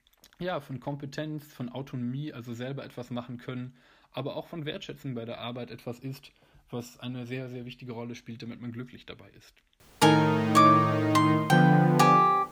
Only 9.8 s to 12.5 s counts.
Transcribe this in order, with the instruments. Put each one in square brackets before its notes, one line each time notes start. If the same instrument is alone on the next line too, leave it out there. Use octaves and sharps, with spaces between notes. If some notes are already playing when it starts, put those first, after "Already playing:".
[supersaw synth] A2 D#3 D#4 [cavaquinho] A4 A#4 G#5
[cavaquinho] C#5 D6
C6
[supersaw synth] D3 F3 B3 [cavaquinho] G5
[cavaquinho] G4 G#5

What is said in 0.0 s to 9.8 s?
ja, von Kompetenz, von Autonomie, also selber etwas machen können, aber auch von Wertschätzung bei der Arbeit etwas ist, was eine sehr, sehr wichtige Rolle spielt, damit man glücklich dabei ist.